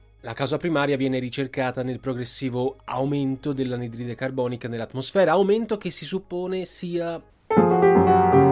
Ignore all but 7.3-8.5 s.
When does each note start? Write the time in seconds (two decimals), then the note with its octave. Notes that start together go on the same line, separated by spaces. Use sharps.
7.50 A4
7.57 F3 G#4
7.71 F#4
7.82 G4
7.95 F#2
8.07 F#4
8.32 C#3 G4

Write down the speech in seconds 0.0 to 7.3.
La causa primaria viene ricercata nel progressivo aumento dell'anidride carbonica nell'atmosfera, aumento che si suppone sia